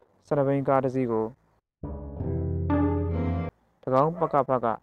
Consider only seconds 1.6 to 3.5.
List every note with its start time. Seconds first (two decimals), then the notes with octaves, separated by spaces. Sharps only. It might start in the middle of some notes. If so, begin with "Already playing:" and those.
1.83 C#2 C#3 D4
2.20 F2 C3 E3
2.70 D4 G#4
3.09 E2 A#3 C4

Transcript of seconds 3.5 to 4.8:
တကောင်းပကဖက